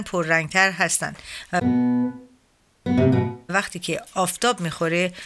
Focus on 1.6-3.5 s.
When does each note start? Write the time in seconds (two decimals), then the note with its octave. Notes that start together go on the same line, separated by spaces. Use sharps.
1.61 B2 B3
2.86 B3
2.97 C3 C4
3.12 B2 B3